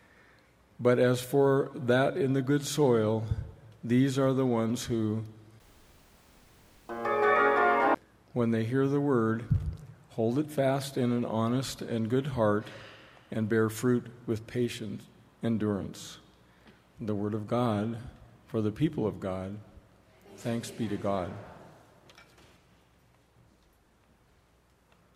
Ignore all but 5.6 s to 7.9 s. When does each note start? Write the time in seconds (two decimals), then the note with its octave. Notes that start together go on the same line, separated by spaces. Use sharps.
6.89 A#2
7.05 G#4 C#5 D5
7.22 F#4 G#4 C#5 D5
7.36 C#4 A#4
7.56 A#3 F4
7.80 E3 C4 D4